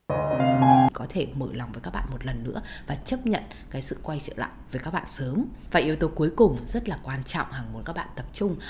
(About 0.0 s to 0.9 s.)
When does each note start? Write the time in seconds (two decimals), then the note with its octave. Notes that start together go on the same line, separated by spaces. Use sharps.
0.10 D2 D#5
0.31 C3 D#5
0.40 F5
0.55 C3
0.62 G#5
0.70 G5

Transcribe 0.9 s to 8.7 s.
có thể mở lòng với các bạn một lần nữa và chấp nhận cái sự quay trở lại với các bạn sớm. Và yếu tố cuối cùng rất là quan trọng hàng muốn các bạn tập trung,